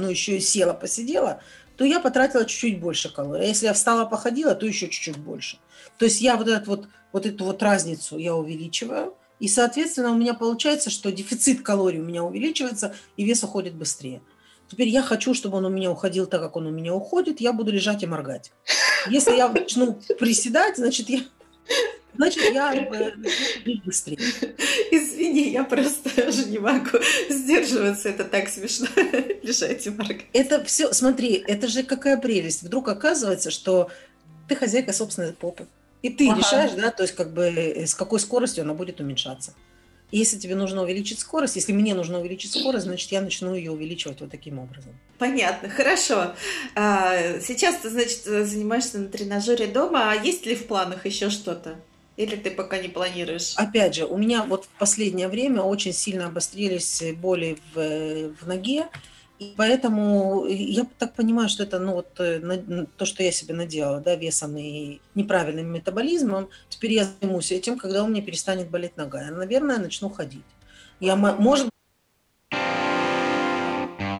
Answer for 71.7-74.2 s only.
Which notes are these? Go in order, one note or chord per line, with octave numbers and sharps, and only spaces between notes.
G2 F3 C4 D4
G2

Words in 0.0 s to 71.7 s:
но еще и села, посидела, то я потратила чуть-чуть больше калорий. А если я встала, походила, то еще чуть-чуть больше. То есть я вот, этот вот, вот эту вот разницу я увеличиваю, и, соответственно, у меня получается, что дефицит калорий у меня увеличивается, и вес уходит быстрее. Теперь я хочу, чтобы он у меня уходил так, как он у меня уходит, я буду лежать и моргать. Если я начну приседать, значит, я Значит, я э, быстрее. Извини, я просто уже не могу сдерживаться. Это так смешно. Лежать и моргать. Это все, смотри, это же какая прелесть. Вдруг оказывается, что ты хозяйка собственной попы. И ты ага. решаешь, да, то есть как бы э, с какой скоростью она будет уменьшаться. Если тебе нужно увеличить скорость, если мне нужно увеличить скорость, значит, я начну ее увеличивать вот таким образом. Понятно, хорошо. А, сейчас ты, значит, занимаешься на тренажере дома, а есть ли в планах еще что-то? Или ты пока не планируешь? Опять же, у меня вот в последнее время очень сильно обострились боли в, в ноге, и поэтому я так понимаю, что это ну, вот, э, то, что я себе наделала, да, весом и неправильным метаболизмом. Теперь я займусь этим, когда у меня перестанет болеть нога. Я, наверное, начну ходить. Я, может